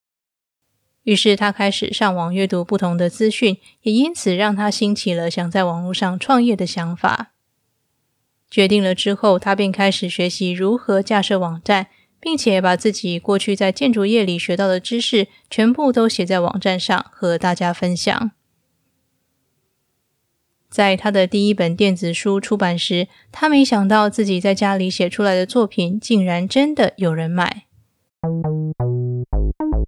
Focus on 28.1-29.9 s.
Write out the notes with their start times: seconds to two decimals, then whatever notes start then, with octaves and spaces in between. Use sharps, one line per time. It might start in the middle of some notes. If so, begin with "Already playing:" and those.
28.23 E3
28.44 D#3
28.80 B2
29.33 G#1
29.60 D#4
29.72 A1